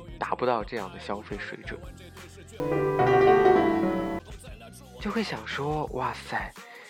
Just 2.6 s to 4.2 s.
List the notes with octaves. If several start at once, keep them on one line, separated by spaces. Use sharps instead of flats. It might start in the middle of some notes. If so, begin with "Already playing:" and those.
Already playing: D3 E3 B4
D3 G4
B2 F#4
G4
F#4
G4
A3 F#4
F#4
G2 E4
F#3